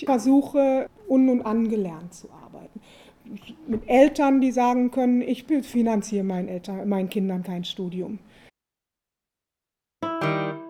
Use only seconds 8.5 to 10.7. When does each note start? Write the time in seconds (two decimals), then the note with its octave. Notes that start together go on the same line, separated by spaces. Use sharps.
10.03 E4
10.21 D#3 G3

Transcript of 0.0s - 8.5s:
Ich versuche un- und angelernt zu arbeiten mit Eltern, die sagen können, ich finanziere meinen, Eltern, meinen Kindern kein Studium.